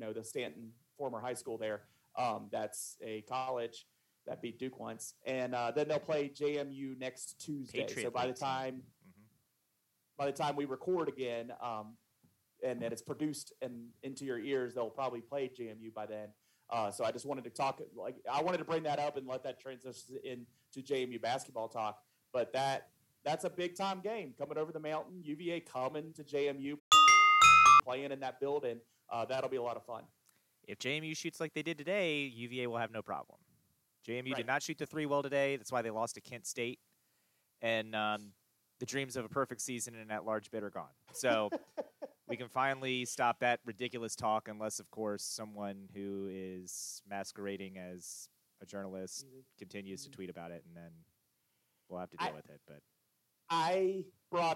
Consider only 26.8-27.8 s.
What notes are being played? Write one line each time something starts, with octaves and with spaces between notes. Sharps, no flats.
D#6 F7
C7
E6 D#7
D6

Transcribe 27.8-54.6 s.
playing in that building. Uh, that'll be a lot of fun. If JMU shoots like they did today, UVA will have no problem. JMU Right. did not shoot the three well today. That's why they lost to Kent State. And um, the dreams of a perfect season and at large bid are gone. So we can finally stop that ridiculous talk, unless, of course, someone who is masquerading as a journalist continues to tweet about it, and then we'll have to deal I- with it. But I brought